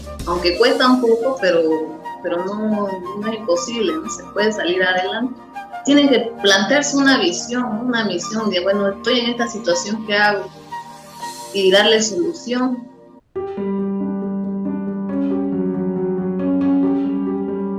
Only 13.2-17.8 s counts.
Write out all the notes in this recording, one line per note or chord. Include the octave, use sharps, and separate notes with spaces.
G4
G3
G3
D4
G3
G3
D4
G3
C#4
G4
F#3
F#3
F#3
F#3
C#4
C#4
G4
G3
G4
G3